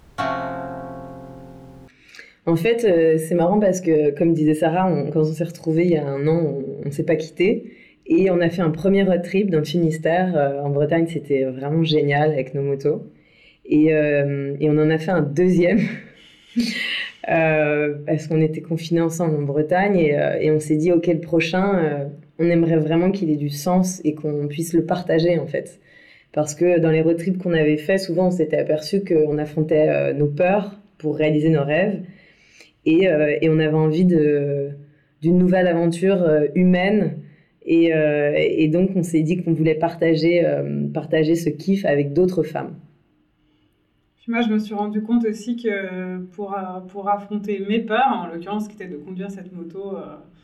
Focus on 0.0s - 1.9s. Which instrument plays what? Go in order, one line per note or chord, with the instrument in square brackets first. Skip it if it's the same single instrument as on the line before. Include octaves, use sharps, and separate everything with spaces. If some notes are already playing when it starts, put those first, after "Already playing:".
[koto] C3 F3 A3 C#4 F#4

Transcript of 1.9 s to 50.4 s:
En fait, c'est marrant parce que, comme disait Sarah, quand on s'est retrouvés il y a un an, on ne s'est pas quitté. Et on a fait un premier road trip dans le Finistère. Euh, en Bretagne, c'était vraiment génial avec nos motos. Et, euh, on en a fait un deuxième. euh, parce qu'on était confinés ensemble en Bretagne. Et, euh, et on s'est dit, OK, le prochain, euh, on aimerait vraiment qu'il ait du sens et qu'on puisse le partager, en fait. Parce que dans les road qu'on avait fait, souvent, on s'était aperçu qu'on affrontait nos peurs pour réaliser nos rêves. Et, et on avait envie d'une nouvelle aventure humaine euh, et, donc, on s'est dit qu'on voulait partager, euh, partager ce kiff avec d'autres femmes. Moi, je me suis rendu compte aussi que pour, pour affronter mes peurs, en l'occurrence, qui était de conduire cette moto euh,